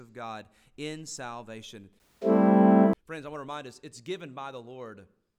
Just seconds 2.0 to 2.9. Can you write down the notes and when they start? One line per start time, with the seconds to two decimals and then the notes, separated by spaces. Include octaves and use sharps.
2.24 G3 A3 C4 E4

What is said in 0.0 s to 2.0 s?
of God in salvation.